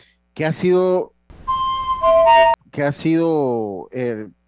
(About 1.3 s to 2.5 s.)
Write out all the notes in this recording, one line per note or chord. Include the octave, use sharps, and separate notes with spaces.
C6
E5 C6
A#5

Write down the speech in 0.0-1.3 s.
que ha sido,